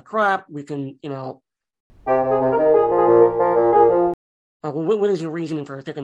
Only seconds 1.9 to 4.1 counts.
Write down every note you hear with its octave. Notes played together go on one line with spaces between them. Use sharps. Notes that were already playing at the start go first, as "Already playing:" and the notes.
C3 G4
C3 G#4
C3
A#4
D#3
A#2 G#4
F3
G#4
A#2
A#4
A#2
F3 A#4
A#2
A#2 G#4
F3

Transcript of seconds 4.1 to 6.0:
uh, what, what is your reasoning for thinking